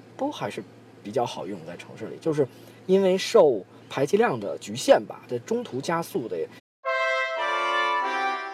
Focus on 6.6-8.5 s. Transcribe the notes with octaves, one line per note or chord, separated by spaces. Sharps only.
C5 E5
C#4 F4 A4 D5 A5 B5
C4 E4 F#4 G4